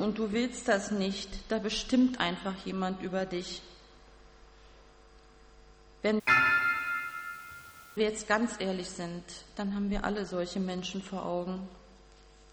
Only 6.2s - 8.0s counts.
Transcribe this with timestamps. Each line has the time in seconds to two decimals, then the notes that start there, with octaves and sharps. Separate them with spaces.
6.27 E6 F6 A6 C7 D#7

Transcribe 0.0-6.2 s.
und du willst das nicht. Da bestimmt einfach jemand über dich. Wenn